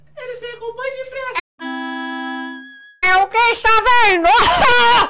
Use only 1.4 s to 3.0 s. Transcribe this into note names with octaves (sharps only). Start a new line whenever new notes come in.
C4 E4 G#6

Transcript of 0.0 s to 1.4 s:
ele se recompõe depressa.